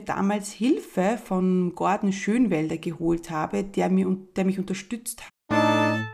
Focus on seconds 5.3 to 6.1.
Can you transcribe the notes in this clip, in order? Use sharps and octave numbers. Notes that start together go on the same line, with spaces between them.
A2 D4 D#4 A4 A5